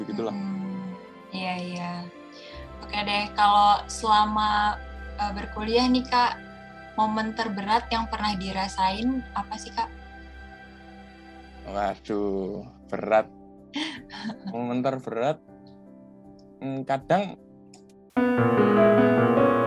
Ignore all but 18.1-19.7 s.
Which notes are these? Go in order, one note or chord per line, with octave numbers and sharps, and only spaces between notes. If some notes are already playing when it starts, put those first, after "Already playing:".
B3
A#2
G#3
E4
B3
A#2
C#4